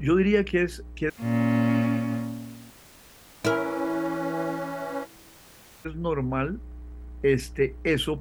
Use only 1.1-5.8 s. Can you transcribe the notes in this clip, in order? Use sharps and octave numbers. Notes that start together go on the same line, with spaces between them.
A#2 C#4
E3 C#4 E4 A#4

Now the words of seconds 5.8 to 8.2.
es normal este, eso